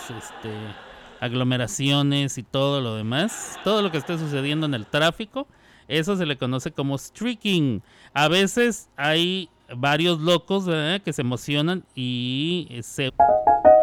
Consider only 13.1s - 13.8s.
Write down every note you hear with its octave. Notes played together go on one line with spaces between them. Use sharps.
F5 G#5
D#5 F#5
F5 G#5
D#5 F#5